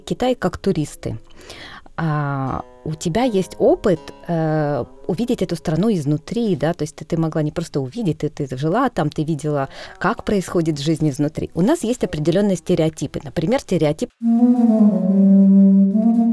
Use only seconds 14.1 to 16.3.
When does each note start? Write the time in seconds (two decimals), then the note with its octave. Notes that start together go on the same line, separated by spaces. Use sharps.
14.22 A#3
14.39 B3
14.57 A#3
14.68 A3
14.79 G#3
14.90 F#3
15.07 G3
15.92 A3
16.03 A#3
16.15 A#3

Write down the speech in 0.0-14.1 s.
Китай как туристы. А, у тебя есть опыт э, увидеть эту страну изнутри, да, то есть ты, ты могла не просто увидеть, ты, ты жила там, ты видела, как происходит жизнь изнутри. У нас есть определенные стереотипы, например, стереотип